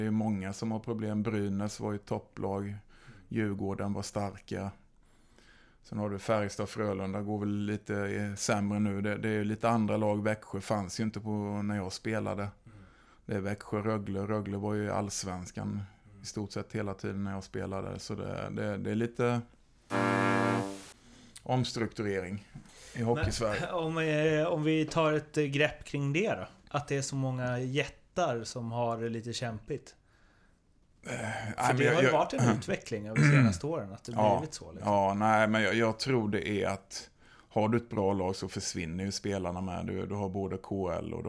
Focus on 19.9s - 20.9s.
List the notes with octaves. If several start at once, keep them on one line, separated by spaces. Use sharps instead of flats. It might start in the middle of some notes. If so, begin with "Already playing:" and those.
Already playing: G2 A#2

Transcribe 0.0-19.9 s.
är många som har problem. Brynäs var ju topplag. Djurgården var starka. Sen har du Färjestad Frölunda går väl lite eh, sämre nu. Det, det är ju lite andra lag. Växjö fanns ju inte på när jag spelade. Det är Växjö, Rögle. Rögle var ju allsvenskan i stort sett hela tiden när jag spelade. Så det, det, det är lite